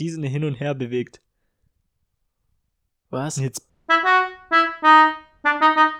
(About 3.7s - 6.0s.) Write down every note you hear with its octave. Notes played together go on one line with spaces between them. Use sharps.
E4
F#4
E4
D#4
D4
D#4
D#4